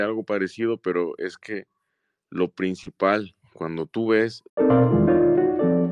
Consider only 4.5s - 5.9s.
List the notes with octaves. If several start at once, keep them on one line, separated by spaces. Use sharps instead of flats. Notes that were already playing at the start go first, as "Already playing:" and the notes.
C4 D#4 A4 A#4 D5
B2 C4 A#4 D5 F5 C6
E2 D#3 E3 G#3 E4 F4
D#4 F4 C#5 D5
F#4
F3 C4 A4 D5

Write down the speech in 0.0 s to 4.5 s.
algo parecido, pero es que lo principal, cuando tú ves,